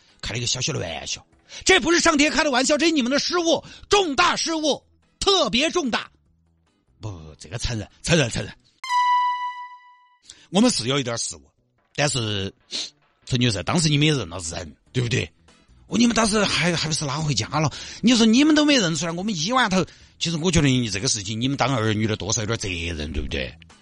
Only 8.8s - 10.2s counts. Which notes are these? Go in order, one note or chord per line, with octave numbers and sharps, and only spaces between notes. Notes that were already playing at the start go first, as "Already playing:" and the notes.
C6
B5